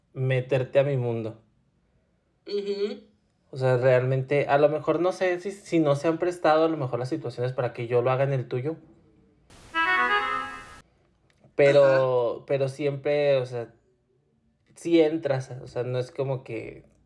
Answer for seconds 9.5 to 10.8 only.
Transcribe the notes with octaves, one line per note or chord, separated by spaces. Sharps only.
E4
F#4
B3
G#4
C4